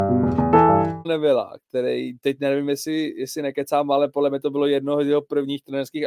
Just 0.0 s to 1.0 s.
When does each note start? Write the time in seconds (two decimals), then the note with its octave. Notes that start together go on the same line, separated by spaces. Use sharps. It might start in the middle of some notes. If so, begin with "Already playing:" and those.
Already playing: G2
0.09 B2
0.23 E2
0.38 E2
0.53 E3 A4
0.68 G2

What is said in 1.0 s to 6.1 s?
Nevilla, který teď nevím, jestli, jestli nekecá sám, ale podle mě to bylo jedno z jeho prvních trenerských